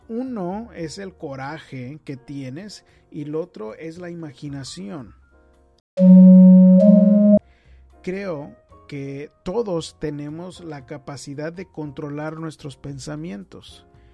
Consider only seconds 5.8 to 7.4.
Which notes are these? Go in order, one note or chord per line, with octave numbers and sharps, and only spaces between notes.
F#3
G#3